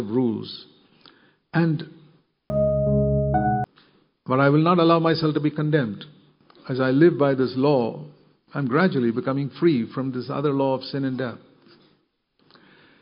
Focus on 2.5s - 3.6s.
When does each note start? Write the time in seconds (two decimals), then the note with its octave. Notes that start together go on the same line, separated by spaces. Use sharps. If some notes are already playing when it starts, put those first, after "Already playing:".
Already playing: C#2 C#3 G#3 D#5
2.86 C#2 C#3 G#3
3.33 B2 G#3 D#4 F#5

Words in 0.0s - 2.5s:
of rules. And